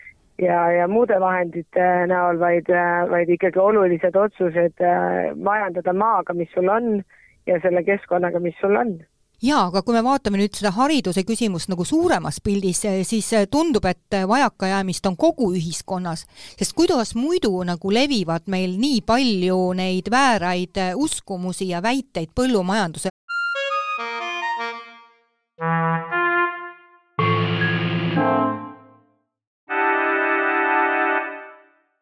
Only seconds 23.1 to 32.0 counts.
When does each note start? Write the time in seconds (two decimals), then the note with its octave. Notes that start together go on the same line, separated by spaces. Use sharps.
23.29 F6
23.55 C#5
23.70 D#6
23.98 A#3
24.20 F4
24.42 A#5
24.59 A#3
25.60 E3
26.11 F4
27.19 E2 A2 F3
27.61 G#6
28.16 A3 A#3 C4 D4
29.69 D4 E4 G4 D#5 F#5 A5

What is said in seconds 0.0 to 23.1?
ja, ja muude vahendite näol, vaid, äh, vaid ikkagi olulised otsused majandada maaga, mis sul on, ja selle keskkonnaga, mis sul on jaa, aga kui me vaatame nüüd seda hariduse küsimust nagu suuremas pildis, eh, siis eh, tundub, et vajakajäämist on kogu ühiskonnas, sest kuidas muidu nagu levivad meil nii palju neid vääraid eh, uskumusi ja väiteid põllumajanduse